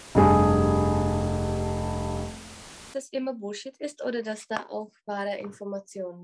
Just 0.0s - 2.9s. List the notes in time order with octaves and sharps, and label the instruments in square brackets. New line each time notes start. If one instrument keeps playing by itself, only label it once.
[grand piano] F1 G2 G#4 G#5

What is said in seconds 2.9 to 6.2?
es immer Bullshit ist oder dass da auch wahre Informationen